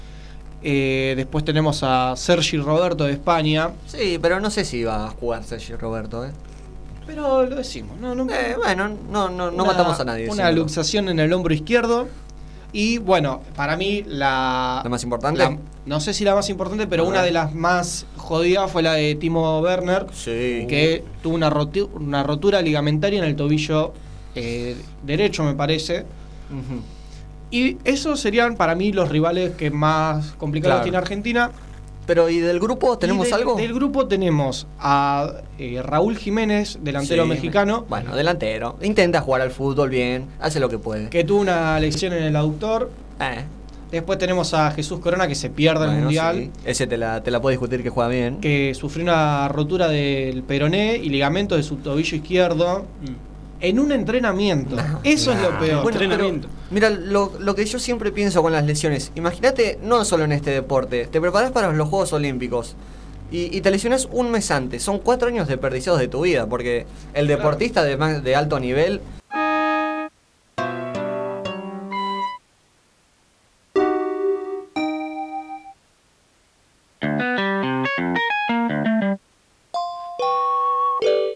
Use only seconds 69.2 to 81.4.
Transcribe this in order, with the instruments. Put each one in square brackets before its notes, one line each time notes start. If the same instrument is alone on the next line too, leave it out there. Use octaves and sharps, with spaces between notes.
[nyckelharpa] D#4 G#5
[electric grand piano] B2 E5 C#6 [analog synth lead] F4 [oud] C5
[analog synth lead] G3 [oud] D4
[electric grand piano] F#3 [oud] C#5
[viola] B5 [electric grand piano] C7
[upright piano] D#4 F#4 F#5 [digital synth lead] G4
[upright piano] D#4 D7 [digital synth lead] G5
[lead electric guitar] D2
B3
G3
C3
C#5
F2
A#4
G#5
A#3
D2
A3
G3
[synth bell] F5 C6
[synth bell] B4 G5 [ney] C#6
[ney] G4 [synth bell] A4 B4 D5